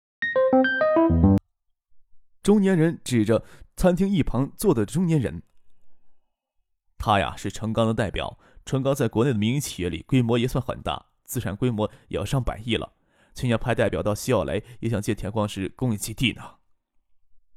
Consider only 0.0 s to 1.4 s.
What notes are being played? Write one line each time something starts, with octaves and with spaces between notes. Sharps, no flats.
A#6
C5
C4
G6
D#5
E4
E2
G2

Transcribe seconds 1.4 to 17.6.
中年人指着餐厅一旁坐的中年人，他呀是成钢的代表。成钢在国内的民营企业里规模也算很大，资产规模也要上百亿了。去年派代表到西奥来，也想借铁矿石供应基地呢。